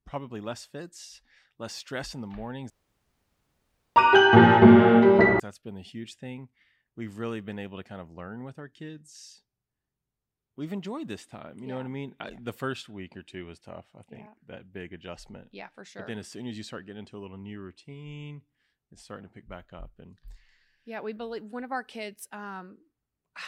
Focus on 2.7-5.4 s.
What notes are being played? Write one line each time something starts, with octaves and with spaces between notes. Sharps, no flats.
A#5 D6 F#6 D#7
G4 G#5 G6 F#7
A#2 F3
A#2 F#3 G#3 A#3
G3
B1 B6